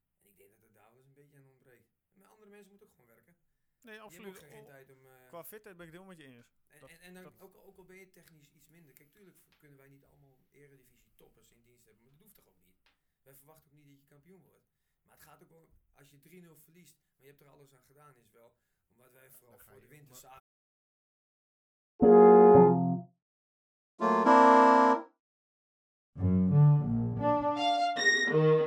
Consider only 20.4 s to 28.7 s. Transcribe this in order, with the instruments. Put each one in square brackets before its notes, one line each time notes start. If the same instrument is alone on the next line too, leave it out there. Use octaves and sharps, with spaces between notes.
[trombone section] F#3 F4 G#4 [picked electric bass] A#3
[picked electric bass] C3 F3
[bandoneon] F#3 A3 A#3 F4
A#3 C4 D4 E4 A#4
[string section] F#2
D3
A#1
D4
F5
A#6
D#3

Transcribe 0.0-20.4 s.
En ik denk dat het daar wel eens een beetje aan ontbreekt. Maar andere mensen moeten ook gewoon werken. Nee, Je absoluut. hebt ook geen, geen Oh, tijd om... eh, Qua fitheid ben ik het helemaal met je eens. en, dat- en, en dan dat- ook, ook al ben je technisch iets minder. Kijk, tuurlijk kunnen wij niet allemaal eredivisie toppers in dienst hebben. Maar dat hoeft toch ook niet. Wij verwachten ook niet dat je kampioen wordt. Maar het gaat ook wel, als je 3-0 verliest, maar je hebt er alles aan gedaan, is wel... Omdat wij vooral voor je de winter onder- zagen...